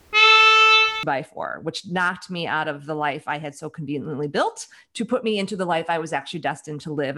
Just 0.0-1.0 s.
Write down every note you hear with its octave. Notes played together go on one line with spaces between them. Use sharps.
A4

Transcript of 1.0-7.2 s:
by four, which knocked me out of the life I had so conveniently built to put me into the life I was actually destined to live.